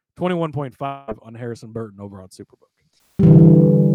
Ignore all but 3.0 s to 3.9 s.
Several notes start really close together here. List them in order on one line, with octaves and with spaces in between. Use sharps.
G3 E3 D3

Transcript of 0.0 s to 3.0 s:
21.5 on Harrison Burton over on Superbook.